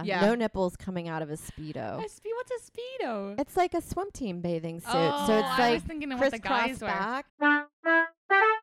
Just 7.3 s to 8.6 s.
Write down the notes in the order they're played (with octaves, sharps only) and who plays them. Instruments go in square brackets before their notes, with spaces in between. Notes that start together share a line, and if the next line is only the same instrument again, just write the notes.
[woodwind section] D4
E4
G4
A4